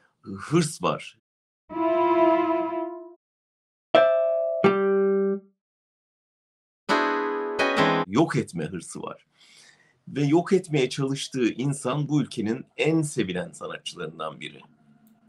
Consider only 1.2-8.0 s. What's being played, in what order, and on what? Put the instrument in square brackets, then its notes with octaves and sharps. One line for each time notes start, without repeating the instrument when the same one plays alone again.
[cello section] E4 F4
[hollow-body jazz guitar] C5 D5 E5
G3 G4
[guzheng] B3 D4 E4 F#4 G#4 C5
C#4 F#4 B4 D#5 G5 G#5
E3 G#3 C4 D4 G#5 A#5